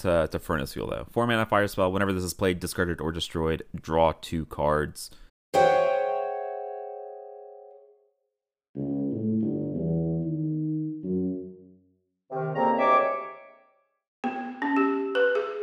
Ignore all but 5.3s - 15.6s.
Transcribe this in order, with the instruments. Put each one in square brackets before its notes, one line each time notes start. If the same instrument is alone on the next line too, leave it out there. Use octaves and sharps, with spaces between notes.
[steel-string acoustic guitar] G#4 C5 C#5 E5 F#5 G5
[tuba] C#2
A2
G1
E2
D#3
F#2
[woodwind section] C3 D#3
F2 A#2 C#3 A#3 C4 A#5
D2 G#3 G4 C#5 E5 D6
[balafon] B3
C#4
G4
B4
G#4